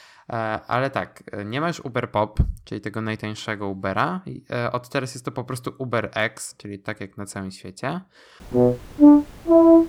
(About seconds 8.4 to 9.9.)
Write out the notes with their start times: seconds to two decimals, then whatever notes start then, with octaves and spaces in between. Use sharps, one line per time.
8.53 B2
9.01 D4
9.48 E4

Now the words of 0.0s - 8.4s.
E, ale tak, nie masz Uber Pop, czyli tego najtańszego Ubera. E, od teraz jest to po prostu Uber X, czyli tak jak na całym świecie.